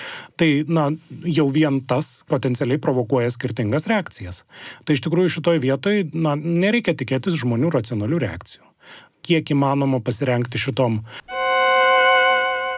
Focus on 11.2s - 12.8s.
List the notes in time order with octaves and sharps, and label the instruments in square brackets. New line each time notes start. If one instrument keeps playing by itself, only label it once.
[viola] C5 F#5